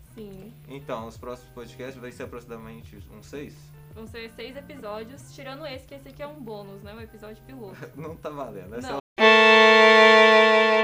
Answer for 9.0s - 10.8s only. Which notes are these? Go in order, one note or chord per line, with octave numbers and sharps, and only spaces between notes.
A3 A#4